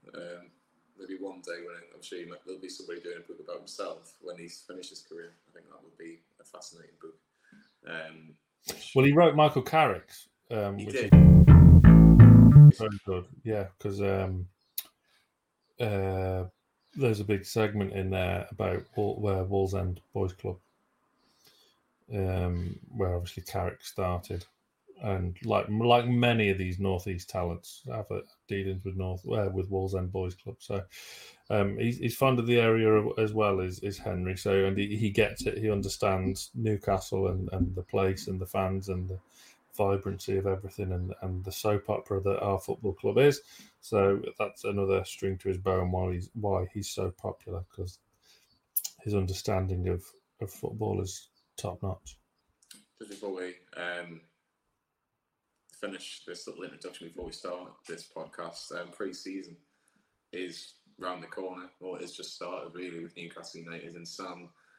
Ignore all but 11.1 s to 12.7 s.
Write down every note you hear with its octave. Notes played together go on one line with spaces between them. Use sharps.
E1 D2 D3 F3
F1 E2 D3
A1 A2 E3
A1 A2 E3 B3
D3